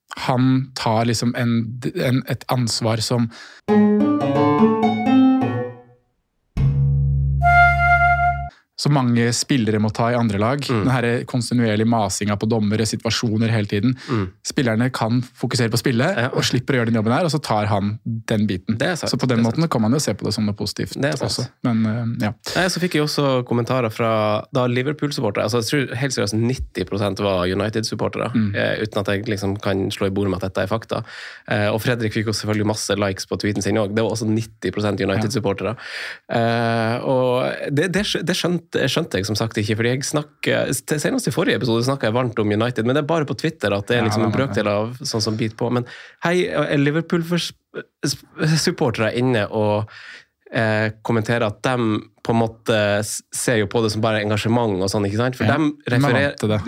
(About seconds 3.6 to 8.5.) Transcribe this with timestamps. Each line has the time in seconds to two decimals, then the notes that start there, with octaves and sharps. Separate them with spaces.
3.68 G#3
4.00 D4
4.20 C#3
4.35 D3
4.58 A3
4.83 F#5
5.06 C4
5.41 B2
6.57 C#2
7.43 F5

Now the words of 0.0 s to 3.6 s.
Han tar liksom en, en, et ansvar som